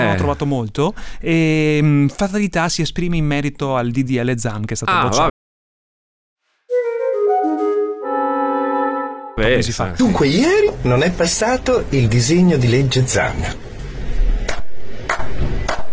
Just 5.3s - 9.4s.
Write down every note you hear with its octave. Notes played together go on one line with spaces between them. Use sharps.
B4
A#4
C5
G#4
F#5
D#4
G#4
C4 C#4 G4 A4 B4 G#5